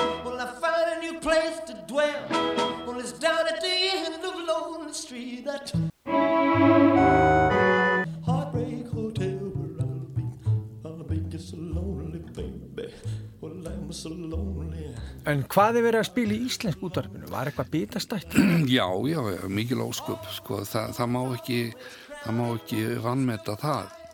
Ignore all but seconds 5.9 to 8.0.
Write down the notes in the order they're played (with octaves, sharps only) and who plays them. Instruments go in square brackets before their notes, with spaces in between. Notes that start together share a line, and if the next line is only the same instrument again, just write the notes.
[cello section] C#4 E4
[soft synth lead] G#2
[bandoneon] D#2 F#5
[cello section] F#3 [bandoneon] G#4 B4 B5 [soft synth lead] A6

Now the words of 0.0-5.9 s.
well, I found a new place to dwell. Well, it's down at the end of Lonely Street, that